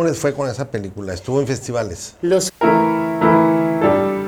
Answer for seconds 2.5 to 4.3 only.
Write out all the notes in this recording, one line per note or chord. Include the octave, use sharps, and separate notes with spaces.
E3 A3 E4 A#4
E3 A3 E4 A#4
G3 D4 A4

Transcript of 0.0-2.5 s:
les fue con esa película? ¿Estuvo en festivales? Los